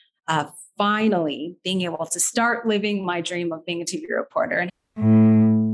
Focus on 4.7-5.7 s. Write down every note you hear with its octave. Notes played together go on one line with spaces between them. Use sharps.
A2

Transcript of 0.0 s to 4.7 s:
uh, finally being able to start living my dream of being a TV reporter and